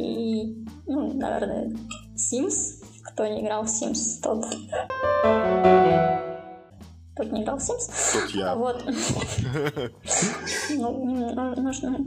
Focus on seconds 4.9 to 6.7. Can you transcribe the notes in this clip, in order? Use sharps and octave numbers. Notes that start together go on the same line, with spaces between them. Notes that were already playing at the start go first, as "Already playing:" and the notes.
Already playing: C5
D5
A3 E5
F#3 F#5
F#3 E5
F#5
E3
F#5